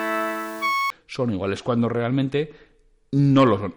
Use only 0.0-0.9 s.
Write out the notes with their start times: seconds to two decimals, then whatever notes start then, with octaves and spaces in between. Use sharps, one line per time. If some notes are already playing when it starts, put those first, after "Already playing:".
Already playing: A3 E4
0.59 C#6